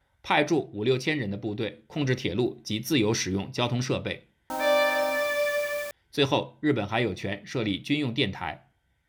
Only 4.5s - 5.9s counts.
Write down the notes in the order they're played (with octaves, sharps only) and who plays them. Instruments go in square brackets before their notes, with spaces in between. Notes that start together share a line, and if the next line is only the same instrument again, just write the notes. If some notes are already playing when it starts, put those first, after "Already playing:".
Already playing: [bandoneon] C4 D#4
[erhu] D5
D5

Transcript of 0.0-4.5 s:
派驻五六千人的部队控制铁路及自由使用交通设备。